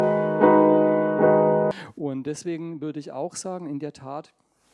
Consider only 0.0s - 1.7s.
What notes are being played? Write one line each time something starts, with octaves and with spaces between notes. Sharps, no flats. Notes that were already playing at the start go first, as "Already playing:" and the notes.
Already playing: D#3 G#3 D#4 F#4 B4
D#3 G#3 D#4 F#4 B4
D#3 G#3 D#4 F#4 B4